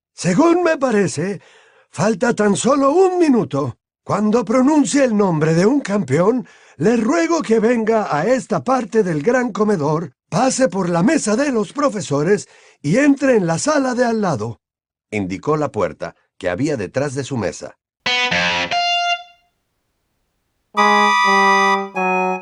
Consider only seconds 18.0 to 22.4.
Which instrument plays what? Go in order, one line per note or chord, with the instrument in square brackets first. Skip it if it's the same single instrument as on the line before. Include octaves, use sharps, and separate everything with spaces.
[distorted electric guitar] B3
F2
F5
[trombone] G#3 [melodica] B5 D6 D#6
[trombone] G3
[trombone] F#3 [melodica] G#5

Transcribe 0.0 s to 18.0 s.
Según me parece, falta tan solo un minuto. Cuando pronuncie el nombre de un campeón, le ruego que venga a esta parte del gran comedor, pase por la mesa de los profesores y entre en la sala de al lado. Indicó la puerta que había detrás de su mesa.